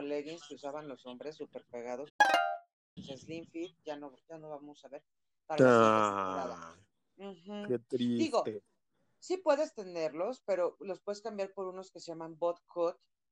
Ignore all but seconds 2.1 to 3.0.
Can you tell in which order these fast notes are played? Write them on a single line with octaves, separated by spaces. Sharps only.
G#5 G5 D#5 F5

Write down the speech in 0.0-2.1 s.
leggings que usaban los hombres súper pegados,